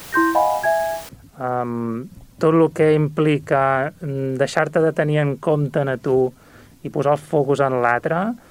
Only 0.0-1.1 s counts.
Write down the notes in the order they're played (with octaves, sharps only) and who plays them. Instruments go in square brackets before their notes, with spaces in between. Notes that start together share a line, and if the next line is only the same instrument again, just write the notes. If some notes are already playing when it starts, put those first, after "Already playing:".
[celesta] E4 C6 G6 A#6
D#5 F5 F#5 G#5 B5
E5 G#5 G#6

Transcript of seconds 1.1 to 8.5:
um, tot el que implica mm, deixar-te de tenir en compte a tu i posar el focus en l'altre,